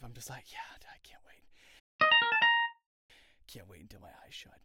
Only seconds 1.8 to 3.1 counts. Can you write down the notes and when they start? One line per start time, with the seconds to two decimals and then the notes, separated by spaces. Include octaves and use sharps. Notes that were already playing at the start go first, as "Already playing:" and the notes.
2.01 D#5
2.11 A#5
2.22 A#4
2.32 A5
2.42 A#5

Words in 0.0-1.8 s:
I'm just like, yeah, I can't wait.